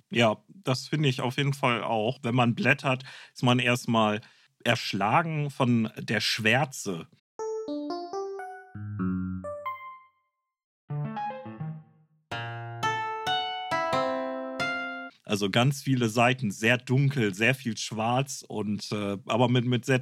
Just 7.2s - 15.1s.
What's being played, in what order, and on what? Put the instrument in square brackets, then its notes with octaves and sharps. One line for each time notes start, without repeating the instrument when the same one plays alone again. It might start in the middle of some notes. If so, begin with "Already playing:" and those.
[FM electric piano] A4
D4
F4
G4
F#5
G#2
F#2
D5
C6
[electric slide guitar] D3
A3
G#5
C5
A2
D#3
[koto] A#2
A4
F#5
E4
C4
F5